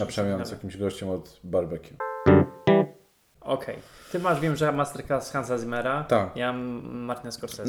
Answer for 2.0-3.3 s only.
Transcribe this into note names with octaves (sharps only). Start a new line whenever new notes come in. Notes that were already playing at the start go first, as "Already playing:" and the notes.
Already playing: A4 C5
F#2 D3 G3
E3 G3